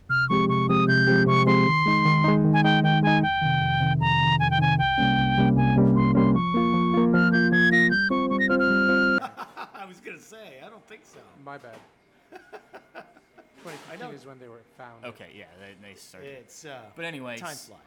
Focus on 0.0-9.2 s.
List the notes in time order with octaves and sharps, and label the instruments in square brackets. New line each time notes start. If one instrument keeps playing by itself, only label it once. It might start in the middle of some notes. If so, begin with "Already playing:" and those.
[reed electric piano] C3 [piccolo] F6
[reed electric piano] F3 G#3 C4 G4 [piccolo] C#6
[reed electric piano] C3 [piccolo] C#6
[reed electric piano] F3 G#3 C4 G4 [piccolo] D#6
[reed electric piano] C3 [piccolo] G6
[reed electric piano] F3 G#3 C4 G4
[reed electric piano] C3 [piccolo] C#6
[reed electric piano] F3 G#3 C4 G4 [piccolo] C6
[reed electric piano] D#3
G#3 D#4
D#3
G#3 D#4
D#3
[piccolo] G#5
[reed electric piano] G#3 D#4 [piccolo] G5
[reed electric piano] D#3 [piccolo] G5
[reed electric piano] G#3 D#4 [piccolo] G#5
[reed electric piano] F2 [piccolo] G5
[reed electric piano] C3 D#3
F2
C3 D#3
[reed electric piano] F2 [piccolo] A#5
[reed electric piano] C3 D#3
[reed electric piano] F2 [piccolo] G#5
[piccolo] G5
[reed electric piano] C3 D#3 [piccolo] G#5
[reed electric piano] C2 [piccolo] G5
[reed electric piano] C3 G3 A#3 C#4
C2
C3 G3 A#3 C#4
[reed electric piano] C2 [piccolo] G#5
[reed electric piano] C3 G3 A#3 C#4
[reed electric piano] C2 [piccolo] C6
[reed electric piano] C3 G3 A#3 C#4 [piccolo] C6
[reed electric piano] F3 [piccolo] C#6
[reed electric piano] A#3 F4
F3
A#3 F4
[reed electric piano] F3 [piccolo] F6
[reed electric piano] A#3 F4 [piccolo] G6
[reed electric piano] F3 [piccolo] G#6
[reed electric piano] A#3 F4 [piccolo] A#6
[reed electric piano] G3 [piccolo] G6
[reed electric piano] C4 F4 C5 [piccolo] C#6
[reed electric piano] G3 [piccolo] C#6
[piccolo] A#6
[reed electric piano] C4 F4 C5 [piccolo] F6
[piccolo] F6
[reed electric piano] G3
C4 F4 C5